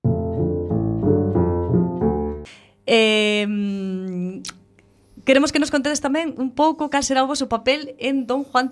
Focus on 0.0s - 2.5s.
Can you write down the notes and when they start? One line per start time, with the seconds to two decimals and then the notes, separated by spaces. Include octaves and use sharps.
0.05 F1
0.37 F2 D3
0.70 A1
1.03 G2 D3 F#3
1.35 F2
1.68 C3
1.73 F3
2.01 D2